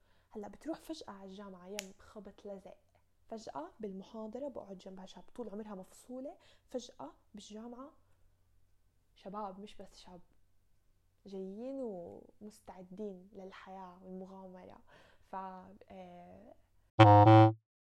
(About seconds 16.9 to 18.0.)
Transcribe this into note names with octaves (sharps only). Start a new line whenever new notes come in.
A2
G#2
A2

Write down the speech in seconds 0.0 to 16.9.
هلأ بتروح فجأة على الجامعة يم خبط لزق. فجأة بالمحاضرة بقعد جنبها شاب طول عمرها مفصولة. فجأة بالجامعة شباب مش بس شاب. جايين ومستعدين للحياة والمغامرة. ف آه،